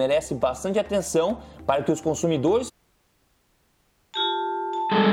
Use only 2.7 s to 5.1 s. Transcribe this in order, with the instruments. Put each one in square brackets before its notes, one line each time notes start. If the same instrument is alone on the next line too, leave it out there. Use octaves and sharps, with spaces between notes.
[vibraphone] F4 G4 A5
A5
[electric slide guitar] G3 G#3 A4